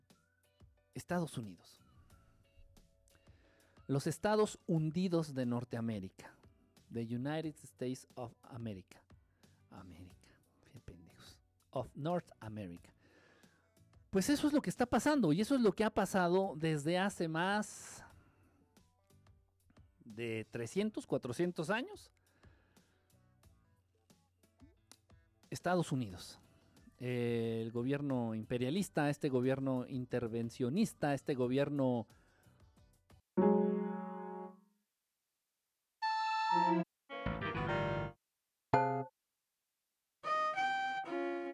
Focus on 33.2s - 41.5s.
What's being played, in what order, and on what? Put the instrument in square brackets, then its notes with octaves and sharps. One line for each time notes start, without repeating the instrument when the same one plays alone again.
[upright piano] F#3 G#3
[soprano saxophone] A5 [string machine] E6
[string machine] F3 E4 [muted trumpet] A#5
[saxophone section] E3 A#3 C#4
[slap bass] A1 D2
[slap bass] G2 D#3 [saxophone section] A#2 E3 G4
[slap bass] G1 A2 E3 [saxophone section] B3 F#4
[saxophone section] D#3 G3 F4
[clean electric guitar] C3 G#4 F5 [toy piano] C5 C#5 A5
[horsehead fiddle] D#5
G5
C#4 F4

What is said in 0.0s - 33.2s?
Estados Unidos, los estados hundidos de Norteamérica, The United States of America. América. pendejos. Of North America. Pues eso es lo que está pasando y eso es lo que ha pasado desde hace más de 300, 400 años, Estados Unidos. el gobierno imperialista, este gobierno intervencionista, este gobierno